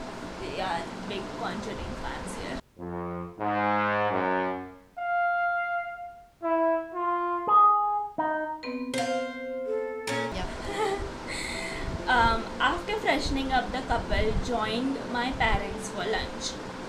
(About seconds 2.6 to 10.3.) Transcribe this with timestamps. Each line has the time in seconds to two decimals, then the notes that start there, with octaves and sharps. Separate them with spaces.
2.78 F2
3.39 G#2
4.11 F#2
4.98 F5
6.43 E4
6.94 F4
7.47 G#4
8.18 D#4
8.63 B3 C4 B4
8.94 C5 F5
9.66 A4
10.07 A#2 C#4